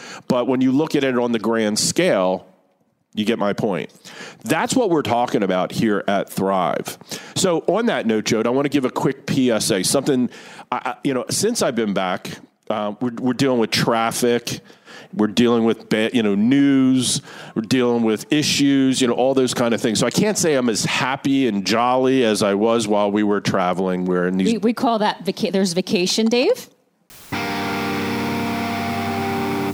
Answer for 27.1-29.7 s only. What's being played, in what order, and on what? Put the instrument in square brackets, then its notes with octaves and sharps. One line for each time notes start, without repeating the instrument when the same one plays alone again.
[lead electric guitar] G2 A#3